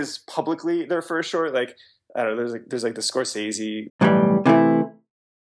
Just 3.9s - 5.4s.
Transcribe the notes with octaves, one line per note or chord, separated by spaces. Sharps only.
B1 A2 E3 G3
C3 E3 A3 E4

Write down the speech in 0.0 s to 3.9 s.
is publicly their first short, like I don't know, there's like there's like the Scorsese,